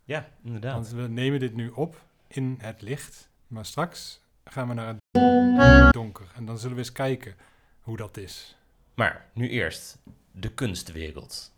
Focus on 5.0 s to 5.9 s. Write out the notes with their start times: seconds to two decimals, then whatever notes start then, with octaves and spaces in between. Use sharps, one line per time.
5.15 B3
5.58 C2 B2 C#4